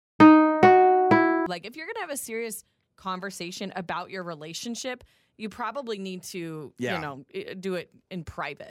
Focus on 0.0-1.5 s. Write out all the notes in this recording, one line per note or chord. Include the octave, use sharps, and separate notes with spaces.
D#4
F#4
E4